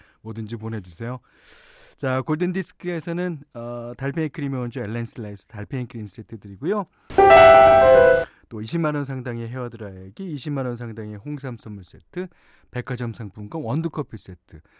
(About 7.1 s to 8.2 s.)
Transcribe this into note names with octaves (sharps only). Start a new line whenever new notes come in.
G4
E5
F#5
G5
G5
C5
B4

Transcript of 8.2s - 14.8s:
또 20만원 상당의 헤어 드라이기, 20만원 상당의 홍삼 선물 세트, 백화점 상품권 원두커피 세트,